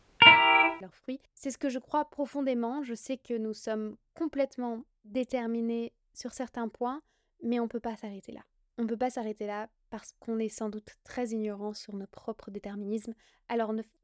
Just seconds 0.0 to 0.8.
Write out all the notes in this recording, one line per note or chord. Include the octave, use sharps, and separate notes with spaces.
E4 G4 A#4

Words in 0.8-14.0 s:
leurs fruits. C'est ce que je crois profondément. Je sais que nous sommes complètement déterminés sur certains points, mais on ne peut pas s'arrêter là. On ne peut pas s'arrêter là parce qu'on est sans doute très ignorant sur nos propres déterminismes. Alors ne,